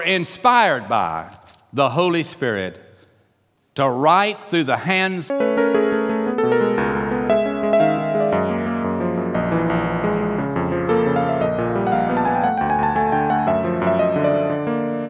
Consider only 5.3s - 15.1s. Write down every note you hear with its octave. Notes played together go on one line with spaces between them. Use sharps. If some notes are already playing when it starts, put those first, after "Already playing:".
Already playing: C#4 C#5
A3 B4
C#4 A#4
A3 G#4
A3
A3
B3
A4
B2
A#4
G#3
C#2
C#2
B3
G#3 E5
C#4
G#3
E5
D#3 F5
D#3
G#3
D5
F#2 D#5
A#3
A#3
F#2
F3
F#2
A#1 D#5
E3
A#1
E3
G#3
G#3
C#3
F2
F3
A#3 A4
C#3
F5
A#3
E5
A#1 D#5
A#2
G3
F#5
A#1 F5
B3
A5
B3 G#5
G5
A3 F#5
D2 G5
G#5
D2 A5
A3 G#5
D3 G5
A3 F#5
F#2 E5
F3
F#2
E5
F#2 D#5
D3
D5
D3
D3
A#3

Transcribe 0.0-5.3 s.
inspired by the Holy Spirit to write through the hands